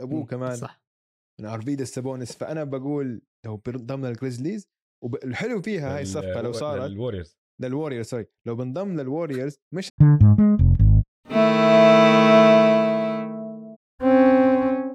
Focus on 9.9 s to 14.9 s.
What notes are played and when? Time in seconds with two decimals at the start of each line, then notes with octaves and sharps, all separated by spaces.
10.00 D3
10.20 G#2
10.38 G#3
10.59 F1
10.79 G#1
11.30 D#3 A3 E4
14.03 C4 C#4